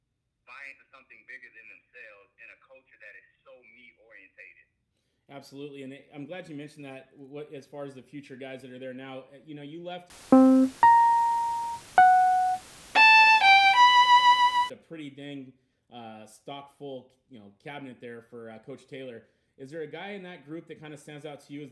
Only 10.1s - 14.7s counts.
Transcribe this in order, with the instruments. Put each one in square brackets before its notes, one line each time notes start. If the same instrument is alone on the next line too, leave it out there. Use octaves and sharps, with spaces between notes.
[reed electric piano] C4
A#5
F#5
[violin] A5
G5
B5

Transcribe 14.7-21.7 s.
a pretty dang uh, stock full, you know, cabinet there for uh, Coach Taylor. Is there a guy in that group that kind of stands out to you as